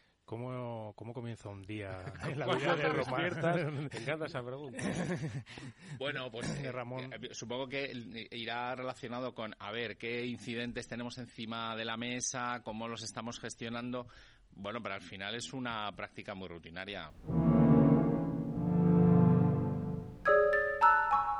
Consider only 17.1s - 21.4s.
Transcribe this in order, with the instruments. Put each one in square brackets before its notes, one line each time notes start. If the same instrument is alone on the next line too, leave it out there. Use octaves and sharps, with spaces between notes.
[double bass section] D2 C3 D#3 E3 A#3 C#4
G2 B2 D3 F3
[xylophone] G#4 C#5 D5 D#6 E6 G#6
A6
A5 A#5 E6 F#6
G#5 C#6 E6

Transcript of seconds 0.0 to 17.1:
¿Cómo, ¿Cómo comienza un día en la vida de Román? Me encanta esa pregunta. Bueno, pues eh, Ramón. Eh, supongo que irá relacionado con, a ver, qué incidentes tenemos encima de la mesa, cómo los estamos gestionando. Bueno, pero al final es una práctica muy rutinaria.